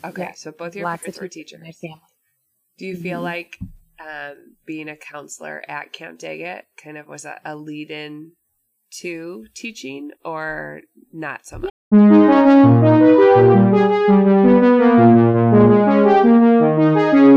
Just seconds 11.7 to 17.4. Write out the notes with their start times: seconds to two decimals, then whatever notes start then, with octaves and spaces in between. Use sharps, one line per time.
11.91 G#3
12.10 D#4
12.27 C#4
12.45 C#4
12.63 A#2
12.81 D#4
13.00 B4
13.17 G4
13.35 A#2
13.53 G3
13.72 G#4
13.90 G#4
14.07 G3
14.25 G3
14.43 B3
14.62 B3
14.78 A#3
14.97 A#2
15.14 A#2
15.33 A#2
15.51 G#3
15.69 G#3
15.86 C#4
16.04 G4
16.23 A#3
16.41 A#3
16.59 D#3
16.77 D#4
16.95 G#4
17.12 C#4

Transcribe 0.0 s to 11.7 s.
Okay, Yeah. so both your Lots parents of were teachers in my family. Do you feel Mhm. like um, being a counselor at Camp Daggett kind of was a, a lead in to teaching or not so much?